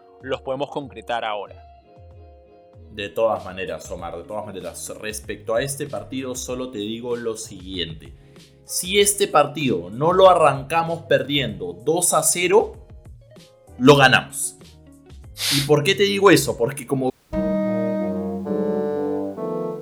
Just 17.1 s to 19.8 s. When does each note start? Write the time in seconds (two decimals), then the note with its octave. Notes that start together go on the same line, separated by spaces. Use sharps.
17.33 A2 D#3 G3 D#4
17.64 A#2
18.00 F#2 F4
18.46 G#2 D3 F#3
18.92 G2 D4
19.37 D#3 F3 A3 B3